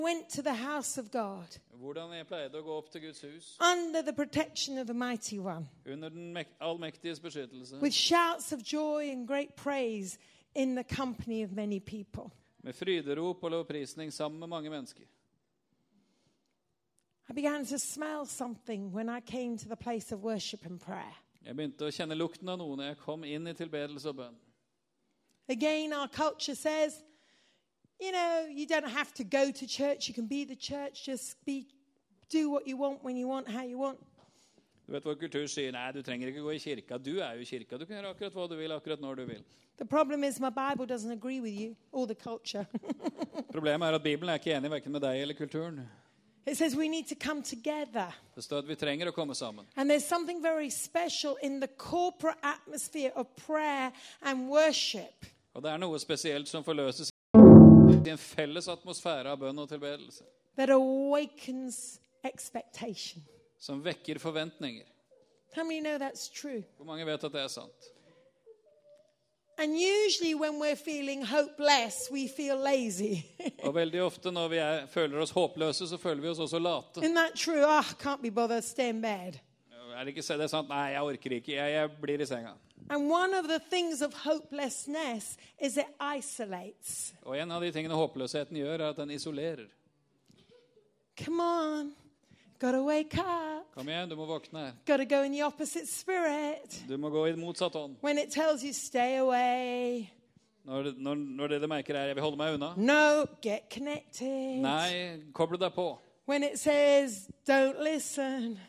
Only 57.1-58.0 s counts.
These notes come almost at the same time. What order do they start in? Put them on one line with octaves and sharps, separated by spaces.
A3 C4 F#2 D#3 A2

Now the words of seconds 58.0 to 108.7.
i en felles atmosfære av bønn og tilbedelse. that awakens expectation. Som vekker forventninger. How many know that's true? Hvor mange vet at det er sant? And usually, when we're feeling hopeless, we feel lazy. Og veldig ofte når vi er, føler oss håpløse, så føler vi oss også late. Isn't that true? Oh, I can't be bothered, stay in bed. Er det ikke det sant? Nei, jeg orker ikke. Jeg, jeg blir i senga. And one of the things of hopelessness is it isolates. Og en av de tingene håpløsheten gjør, er at den isolerer. Come on, gotta wake up, Kom igjen, du må våkne gotta go in the opposite spirit. Du må gå i motsatt ånd. When it tells you stay away, Når, når, når det du merker er 'jeg vil holde meg unna', no, get connected. nei, koble deg på. When it says don't listen,